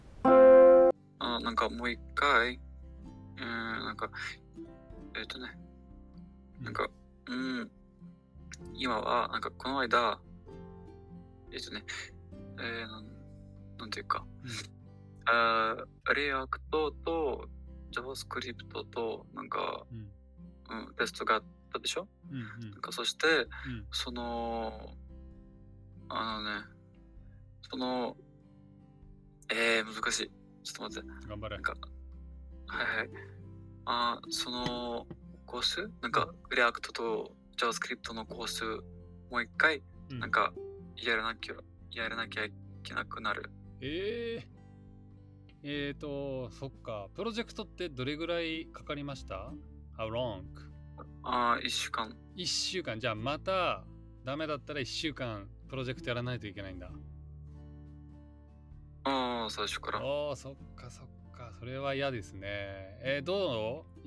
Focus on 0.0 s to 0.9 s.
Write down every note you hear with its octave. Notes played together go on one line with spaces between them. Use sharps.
C4 F4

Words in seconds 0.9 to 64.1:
あなんかもう一回、うーん、なんか、えっ、とね、なんか、うん、今は、なんかこの間、えっ、とね、えー、なんなんていうか、あーレアクトと JavaScript と、なんか、うん。うん、テストがあったでしょ？うんうんなんかそして、うんその、あのね、その、えー、難しい。ちょっと待って。頑張れなんか、はいはい。あーそのコース？なんか、 React と JavaScript のコース、もう一回、うんなんか、やらなきゃ、やらなきゃいけなくなる。えー、えーと、そっか。プロジェクトってどれぐらいかかりました ?How long? ああ、一週間。1週間。じゃあまた ダメだったら1週間プロジェクトやらないといけないんだ。ああ、最初から。おー、そっかそっか。それは嫌ですね。えーどう？